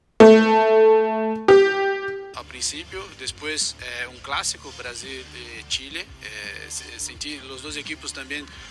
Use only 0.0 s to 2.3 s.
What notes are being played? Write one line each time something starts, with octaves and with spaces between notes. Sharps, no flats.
A3
G4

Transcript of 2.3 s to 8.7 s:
al principio, después eh, un clásico Brasil-Chile. Eh, sentí los dos equipos también